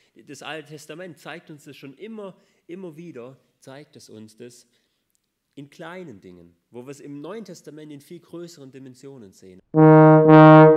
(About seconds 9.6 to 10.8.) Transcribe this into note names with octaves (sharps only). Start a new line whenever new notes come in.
D#3
D#3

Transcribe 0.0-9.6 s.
das Alte Testament zeigt uns das schon immer, immer wieder, zeigt es uns das, in kleinen Dingen, wo wir es im Neuen Testament in viel größeren Dimensionen sehen.